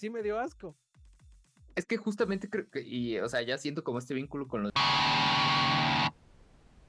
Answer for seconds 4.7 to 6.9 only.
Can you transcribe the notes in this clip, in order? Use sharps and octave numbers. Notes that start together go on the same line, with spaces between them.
D#2 C#3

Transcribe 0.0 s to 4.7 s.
sí me dio asco. Es que justamente creo que, y o sea, ya siento como este vínculo con lo